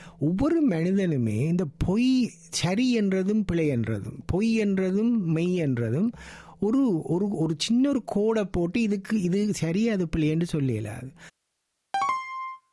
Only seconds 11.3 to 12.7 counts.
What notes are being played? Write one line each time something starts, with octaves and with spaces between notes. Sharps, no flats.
G5
C#6
C6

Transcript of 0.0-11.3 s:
ஒவ்வொரு மனிதனுமே இந்த பொய் சரி என்றதும் பிழை என்றதும் பொய் என்றதும் மெய் என்றதும் ஒரு ஒரு ஒரு சின்ன ஒரு கோடை போட்டு இதுக்கு இது சரி அது பிள்ளைன்னு சொல்லலாது